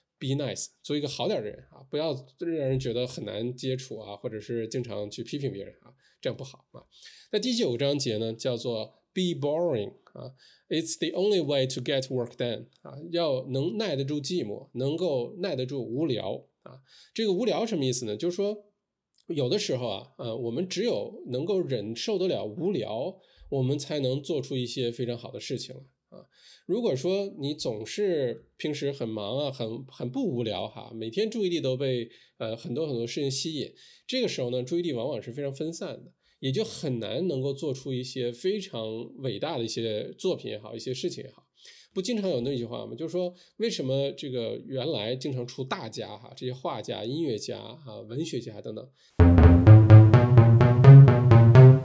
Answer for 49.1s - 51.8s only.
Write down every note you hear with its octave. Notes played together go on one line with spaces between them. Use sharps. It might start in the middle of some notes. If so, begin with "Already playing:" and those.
F2
E2
F2
A2
A2
B2
A#2
B2
C#3
B2
A#2
C3